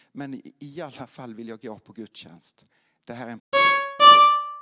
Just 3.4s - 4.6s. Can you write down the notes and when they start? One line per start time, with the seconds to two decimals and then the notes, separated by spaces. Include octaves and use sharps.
3.54 C#5
4.00 D5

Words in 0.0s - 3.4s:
men i alla fall vill jag gå på gudstjänst. Det här är en